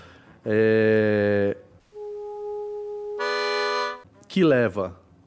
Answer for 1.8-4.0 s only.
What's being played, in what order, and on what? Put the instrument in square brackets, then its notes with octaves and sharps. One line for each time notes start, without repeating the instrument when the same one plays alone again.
[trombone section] G#4
[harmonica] B3 D5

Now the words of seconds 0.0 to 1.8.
É,